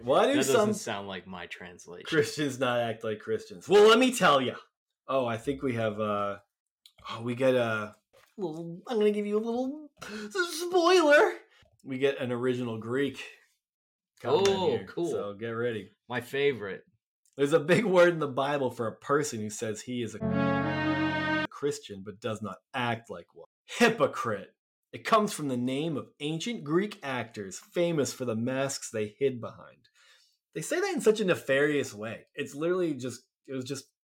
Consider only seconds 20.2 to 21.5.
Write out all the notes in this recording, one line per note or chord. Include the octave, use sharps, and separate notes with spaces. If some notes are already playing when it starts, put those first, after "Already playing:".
Already playing: F#2 C#3 A3
C#4
D#4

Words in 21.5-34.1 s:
Christian but does not act like one. Hypocrite. It comes from the name of ancient Greek actors famous for the masks they hid behind. They say that in such a nefarious way. It's literally just it was just